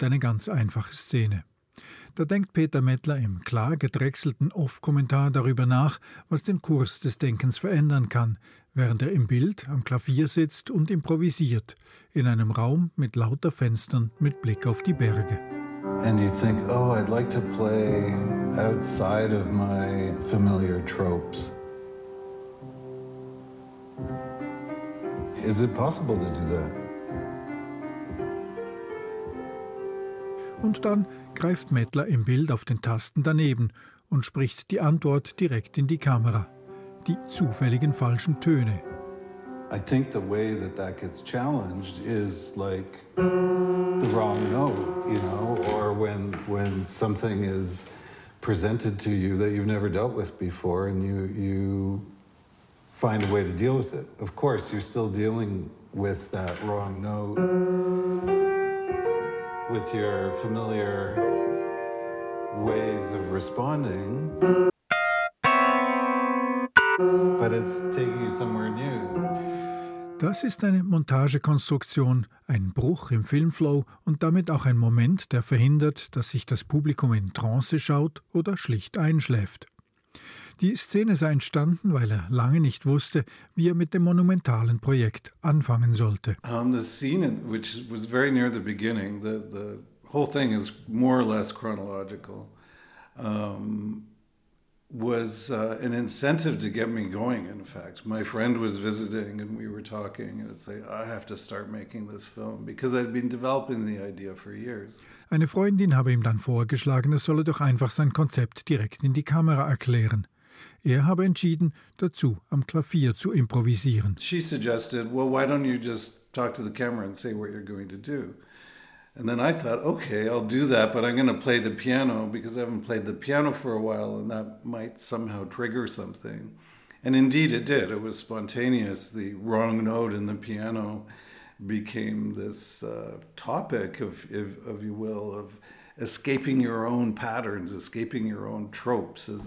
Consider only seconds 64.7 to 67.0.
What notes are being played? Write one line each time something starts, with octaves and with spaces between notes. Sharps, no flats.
D#5 F5
B3 C4 C#5 E5
G4 A4 A#5 B5 F#6